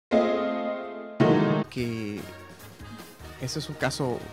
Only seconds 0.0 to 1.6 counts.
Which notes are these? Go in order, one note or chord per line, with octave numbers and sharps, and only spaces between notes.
A3 C4 F4 G#4 D#5
D#3 E3 F#3 G#3 A3 D#4